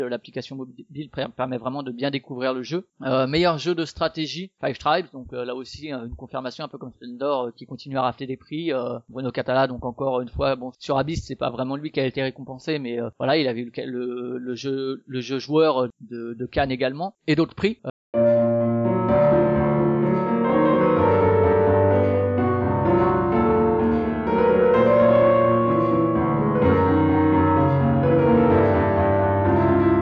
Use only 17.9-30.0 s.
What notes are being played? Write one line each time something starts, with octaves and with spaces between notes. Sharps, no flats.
A#2 D5
A#2
A#2
F#3
D2 D5
F3
D2
F3
F#3
A#3
C5
D#3 C#5
C5
F#3
B4
G2 A#4
A4
G2 A4
A4
G2
G2
B3
B3
B2 F#4
C#2
F#3 F4
F#4
F#3
D#2 A4
D#2
D#2
A3
F#3 A#4
B4
F#3 A#4
B4
A#2 C5
D5
A#2 C#5
C#5
F3 C#5
A#2
E3
E3
D2
G#3
B4
F#2 A#4
D#3
D#3
F#2
C#3
D#2
E3 B4
A#4
D#2
A4
G2 E4
G2
G2
G2
C#2 F4
E4
C#2 F4
E4